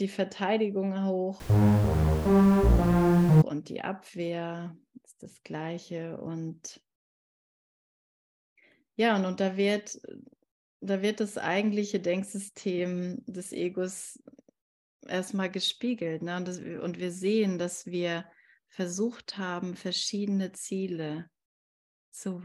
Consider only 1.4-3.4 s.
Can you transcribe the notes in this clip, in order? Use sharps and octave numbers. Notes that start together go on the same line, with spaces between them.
G#2
D#2
G3
A#1
F3
D#3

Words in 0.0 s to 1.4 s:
die Verteidigung hoch